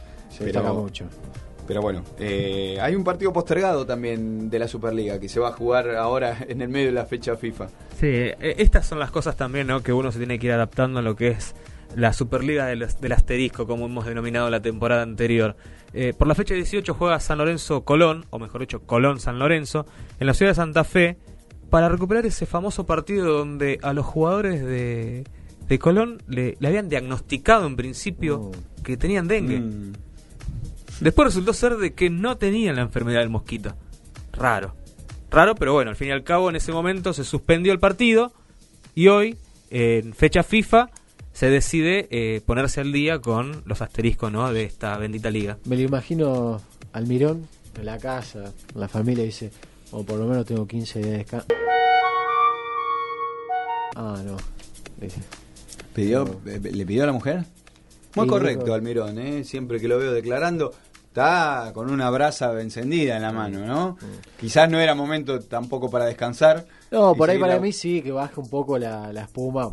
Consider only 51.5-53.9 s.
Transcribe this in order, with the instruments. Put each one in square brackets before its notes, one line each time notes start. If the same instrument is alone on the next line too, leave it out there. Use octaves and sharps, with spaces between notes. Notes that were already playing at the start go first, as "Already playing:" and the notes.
Already playing: [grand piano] A#4
[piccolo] F#5
C#6
D6
D6
C#6
F#5
A#5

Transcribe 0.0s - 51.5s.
Se Pero- destaca mucho. Pero bueno, eh, hay un partido postergado también de la Superliga que se va a jugar ahora en el medio de la fecha FIFA. Sí, eh, estas son las cosas también ¿no? que uno se tiene que ir adaptando a lo que es la Superliga del, del asterisco, como hemos denominado la temporada anterior. Eh, por la fecha 18 juega San Lorenzo Colón, o mejor dicho, Colón San Lorenzo, en la ciudad de Santa Fe, para recuperar ese famoso partido donde a los jugadores de, de Colón le, le habían diagnosticado en principio Mm. que tenían dengue. Mm. Después resultó ser de que no tenían la enfermedad del mosquito. Raro. Raro, pero bueno, al fin y al cabo en ese momento se suspendió el partido y hoy, en fecha FIFA, se decide eh, ponerse al día con los asteriscos ¿no? de esta bendita liga. Me lo imagino al mirón en la casa, la familia dice, o por lo menos tengo 15 días de descanso.